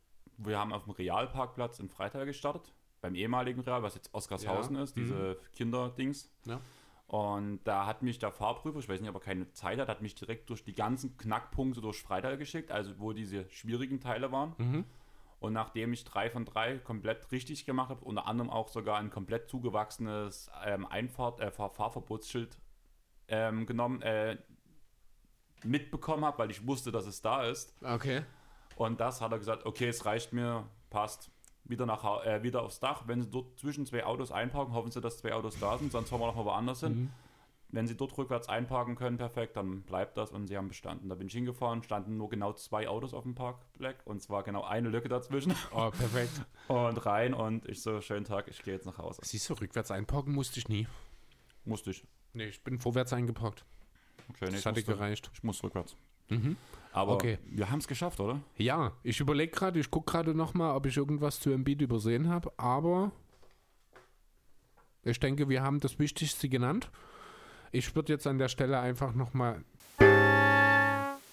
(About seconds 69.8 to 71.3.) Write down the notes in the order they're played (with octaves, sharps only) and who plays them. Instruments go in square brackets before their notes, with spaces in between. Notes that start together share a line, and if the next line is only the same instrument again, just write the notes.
[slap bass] G#2 [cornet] C#4 [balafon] G4 [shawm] A5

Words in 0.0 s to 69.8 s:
wir haben auf dem Realparkplatz in Freital gestartet, beim ehemaligen Real, was jetzt Oskarshausen Ja, ist, diese Kinderdings. Ja. Und da hat mich der Fahrprüfer, ich weiß nicht, ob er keine Zeit hat, hat mich direkt durch die ganzen Knackpunkte durch Freital geschickt, also wo diese schwierigen Teile waren. Mhm. Und nachdem ich drei von drei komplett richtig gemacht habe, unter anderem auch sogar ein komplett zugewachsenes ähm, Einfahrt, äh, Fahr Fahrverbotsschild ähm, genommen, äh, mitbekommen habe, weil ich wusste, dass es da ist. Okay. Und das hat er gesagt, okay, es reicht mir, passt. Wieder, nach, äh, wieder aufs Dach. Wenn Sie dort zwischen zwei Autos einparken, hoffen Sie, dass zwei Autos da sind, sonst fahren wir noch mal woanders hin. Wenn Sie dort rückwärts einparken können, perfekt, dann bleibt das und Sie haben bestanden. Da bin ich hingefahren, standen nur genau zwei Autos auf dem Parkpleck und zwar genau eine Lücke dazwischen Oh, perfekt. und rein und ich so, schönen Tag, ich gehe jetzt nach Hause. Siehst du, rückwärts einparken musste ich nie. Musste ich. Nee, ich bin vorwärts eingeparkt. Okay, nee, Das ich hatte musste, gereicht. Ich muss rückwärts. Aber Okay. wir haben es geschafft, oder? Ja, ich überlege gerade, ich gucke gerade nochmal, ob ich irgendwas zu Embiid übersehen habe, aber ich denke, wir haben das Wichtigste genannt. Ich würde jetzt an der Stelle einfach nochmal